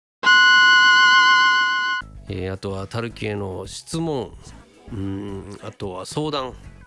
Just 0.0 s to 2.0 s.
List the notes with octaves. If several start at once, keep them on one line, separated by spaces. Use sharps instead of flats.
C6 F#6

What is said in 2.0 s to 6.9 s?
えー、あとはタルキへの質問うんあとは相談